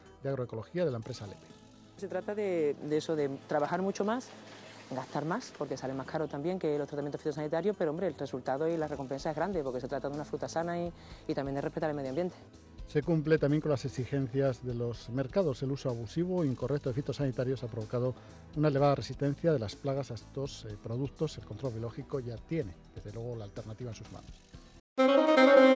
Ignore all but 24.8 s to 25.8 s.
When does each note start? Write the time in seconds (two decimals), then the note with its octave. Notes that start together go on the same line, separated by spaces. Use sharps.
24.98 C4
25.08 C#4
25.17 D#4
25.27 D#4
25.37 C4
25.47 C#4
25.57 C4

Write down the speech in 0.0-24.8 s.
de agroecología de la empresa Lepe. Se trata de, de eso, de trabajar mucho más gastar más, porque sale más caro también que los tratamientos fitosanitarios, pero hombre, el resultado y la recompensa es grande, porque se trata de una fruta sana y, y también de respetar el medio ambiente. Se cumple también con las exigencias de los mercados. El uso abusivo e incorrecto de fitosanitarios ha provocado una elevada resistencia de las plagas a estos eh, productos. El control biológico ya tiene, desde luego, la alternativa en sus manos.